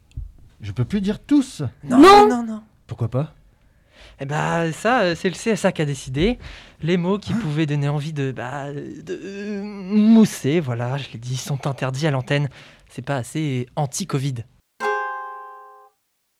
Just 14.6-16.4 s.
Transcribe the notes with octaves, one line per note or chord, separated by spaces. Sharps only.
G4 G#4 A#4 C5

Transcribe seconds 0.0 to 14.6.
Je peux plus dire tous? Non, Non. non, non. Pourquoi pas? Eh bah, ça, euh, c'est le CSA qui a décidé. Les mots qui pouvaient donner envie de, bah, de euh, mousser, voilà, je l'ai dit, sont interdits à l'antenne. C'est pas assez anti-Covid.